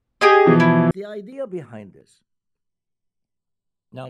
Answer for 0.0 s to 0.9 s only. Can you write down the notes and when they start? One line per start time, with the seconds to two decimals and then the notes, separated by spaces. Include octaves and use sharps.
0.21 G4 G#4 D#5
0.46 B2 E3 F3
0.60 E4